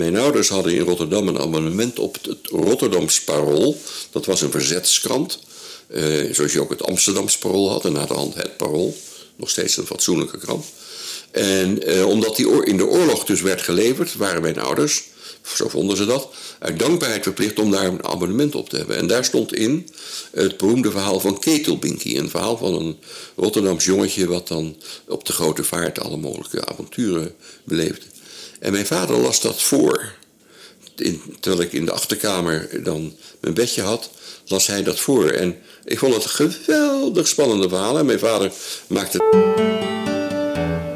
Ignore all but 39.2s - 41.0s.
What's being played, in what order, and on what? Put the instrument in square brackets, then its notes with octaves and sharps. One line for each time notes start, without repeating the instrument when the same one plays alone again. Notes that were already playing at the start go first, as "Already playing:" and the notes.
Already playing: [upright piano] A4
[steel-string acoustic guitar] G3
A3
G4
D4
D4
E2